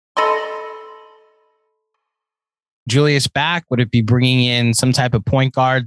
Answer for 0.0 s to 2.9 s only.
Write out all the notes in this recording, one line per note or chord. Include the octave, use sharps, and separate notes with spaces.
A4 D#5 B5 C6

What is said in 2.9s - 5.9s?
Julius back? Would it be bringing in some type of point guard